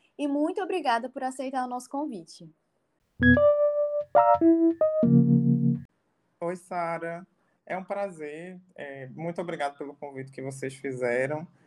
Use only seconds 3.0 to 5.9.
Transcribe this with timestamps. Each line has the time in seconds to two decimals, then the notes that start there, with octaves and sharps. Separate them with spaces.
3.20 F2 B2 B3 G#6
3.37 D5
4.15 D5 F5 A#5 E6
4.41 E4
4.81 D#5
5.03 C#3 F3 A#3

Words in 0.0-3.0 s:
e muito obrigada por aceitar o nosso convite.